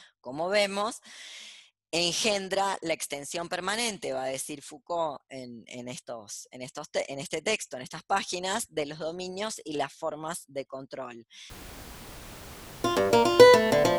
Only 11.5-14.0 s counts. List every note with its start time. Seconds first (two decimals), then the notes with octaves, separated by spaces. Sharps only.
12.84 F4
12.97 G2
13.13 A#3
13.25 F4
13.40 B4
13.54 A3
13.72 D3
13.85 F3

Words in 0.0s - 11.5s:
como vemos, engendra la extensión permanente, va a decir Foucault en, estos, en, en este texto, en estas páginas, de los dominios y las formas de control.